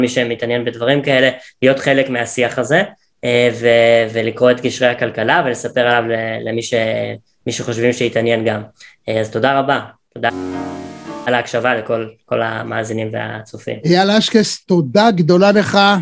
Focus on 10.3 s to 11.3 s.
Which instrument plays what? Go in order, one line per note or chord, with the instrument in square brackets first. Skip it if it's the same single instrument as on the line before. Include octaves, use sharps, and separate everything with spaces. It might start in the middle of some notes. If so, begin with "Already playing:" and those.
Already playing: [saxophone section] F#2 [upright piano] D3 F#3 A#3 D#4
[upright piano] D3 F#3 A#3 D#4
E3 A3 D4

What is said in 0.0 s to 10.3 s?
מי שמתעניין בדברים כאלה להיות חלק מהשיח הזה אה, ולקרוא את קשרי הכלכלה ולספר עליו למי ש... שחושבים שיתעניין גם. אז תודה רבה, תודה